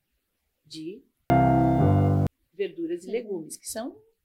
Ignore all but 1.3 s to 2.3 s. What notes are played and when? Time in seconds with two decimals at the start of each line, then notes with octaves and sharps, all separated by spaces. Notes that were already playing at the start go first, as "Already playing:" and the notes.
Already playing: C2 C3 E3 F5
1.78 G1 G2 D3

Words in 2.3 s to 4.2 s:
verduras e legumes, que são